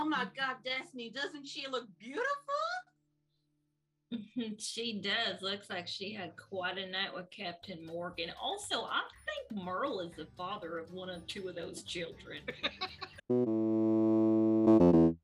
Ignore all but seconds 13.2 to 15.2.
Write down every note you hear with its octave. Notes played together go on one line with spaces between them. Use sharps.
B2
A2
A2
F2
E2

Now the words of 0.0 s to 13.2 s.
Oh my God, Destiny, doesn't she look beautiful? she does. Looks like she had quite a night with Captain Morgan. Also, I think Merle is the father of one or two of those children.